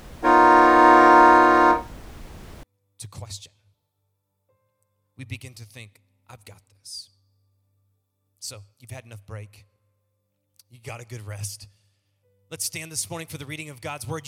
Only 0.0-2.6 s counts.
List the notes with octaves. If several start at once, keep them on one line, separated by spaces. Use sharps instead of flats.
B3 D#4 F4 A#4 C#5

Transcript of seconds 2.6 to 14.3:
to question. We begin to think, I've got this. So you've had enough break, you got a good rest. Let's stand this morning for the reading of God's word.